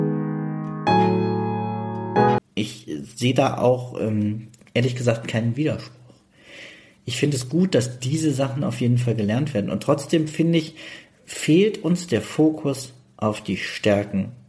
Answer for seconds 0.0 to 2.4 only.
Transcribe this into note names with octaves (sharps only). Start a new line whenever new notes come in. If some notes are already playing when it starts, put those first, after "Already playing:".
Already playing: D#3 G#3 B3
A2 F#3 A3 G#5
B2 G#3 B3 G#5